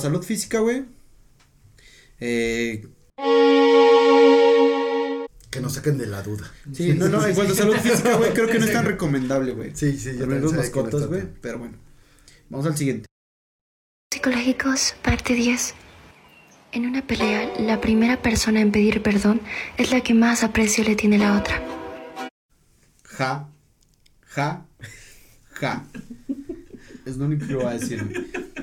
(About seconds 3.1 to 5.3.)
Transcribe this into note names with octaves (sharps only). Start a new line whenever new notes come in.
C#4 A#4